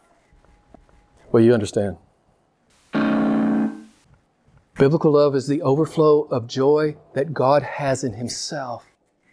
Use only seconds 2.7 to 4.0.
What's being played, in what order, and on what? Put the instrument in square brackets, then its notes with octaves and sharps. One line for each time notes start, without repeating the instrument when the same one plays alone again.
[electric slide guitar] A3 C#4 D#4